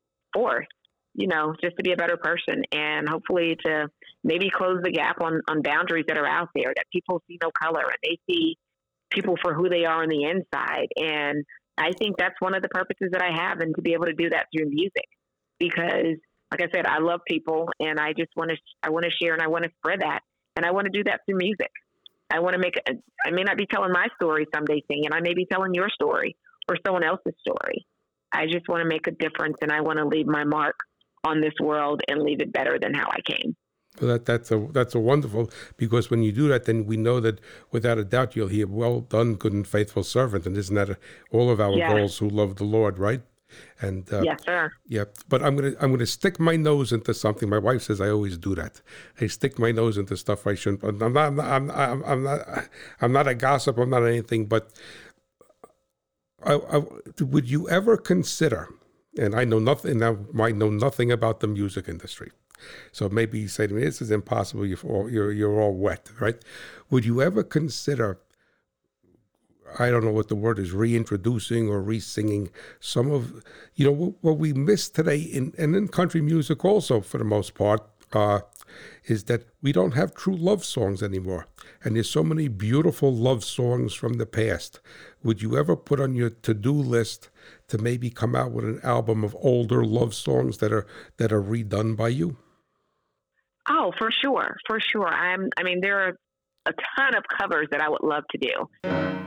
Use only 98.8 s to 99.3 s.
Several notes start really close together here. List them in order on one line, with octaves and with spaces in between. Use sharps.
F#3 D#3 F#2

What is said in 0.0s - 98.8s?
forth you know, just to be a better person and hopefully to maybe close the gap on, on boundaries that are out there that people see no color and they see people for who they are on the inside. And I think that's one of the purposes that I have and to be able to do that through music because like I said, I love people and I just want to, I want to share and I want to spread that. And I want to do that through music. I want to make, a, I may not be telling my story someday singing. I may be telling your story or someone else's story. I just want to make a difference and I want to leave my mark on this world and leave it better than how I came. Well, that that's a that's a wonderful because when you do that, then we know that without a doubt you'll hear, "Well done, good and faithful servant." And isn't that a, all of our goals who love the Lord, right? And uh, yes, sir. Yeah, but I'm gonna I'm gonna stick my nose into something. My wife says I always do that. I stick my nose into stuff I shouldn't. I'm not I'm not, I'm, I'm not I'm not a gossip. I'm not anything. But I, I, would you ever consider? And I know nothing. I might know nothing about the music industry. So maybe you say to me, "This is impossible. You're all, you're, you're all wet, right?" Would you ever consider? I don't know what the word is, reintroducing or re-singing some of, you know, what we miss today in and in country music also for the most part. Uh, is that we don't have true love songs anymore. And there's so many beautiful love songs from the past. Would you ever put on your to-do list to maybe come out with an album of older love songs that are that are redone by you? Oh, for sure, for sure. I'm. I mean, there are a ton of covers that I would love to do.